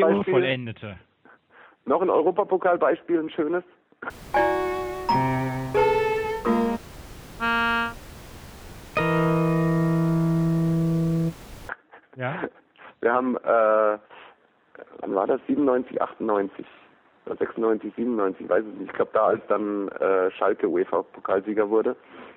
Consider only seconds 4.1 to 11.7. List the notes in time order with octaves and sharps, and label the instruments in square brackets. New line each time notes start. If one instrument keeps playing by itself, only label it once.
[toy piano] E4 D5 G#5 [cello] F#4
[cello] C3 [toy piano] A#5
[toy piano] G#4 B4 A5 [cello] A4
[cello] G#3 A#3 [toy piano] F4 A#4 D#6
[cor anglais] A#3
[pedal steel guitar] E3 A#4 D#5